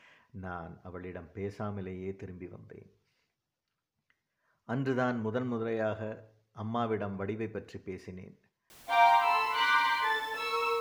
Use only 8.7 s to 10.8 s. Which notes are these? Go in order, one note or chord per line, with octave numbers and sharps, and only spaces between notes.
F5 G5 A#5 C6 D6
A4 B5 C6 E6
A#5 C6 D6 F#6 G6 B6
A4 A6
A#4 C#6 E6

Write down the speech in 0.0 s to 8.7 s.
நான் அவளிடம் பேசாமலேயே திரும்பி வந்தேன். அன்றுதான் முதன் முதலையாக அம்மாவிடம் வடிவை பற்றி பேசினேன்.